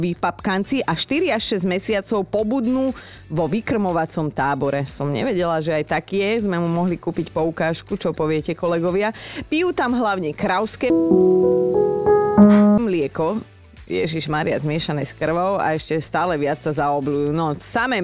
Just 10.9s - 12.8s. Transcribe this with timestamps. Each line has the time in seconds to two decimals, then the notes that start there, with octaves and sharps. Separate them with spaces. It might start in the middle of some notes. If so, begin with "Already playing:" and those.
Already playing: E4 B4
11.11 F#3
11.43 B4
11.74 G#4
12.06 G#4
12.38 G#3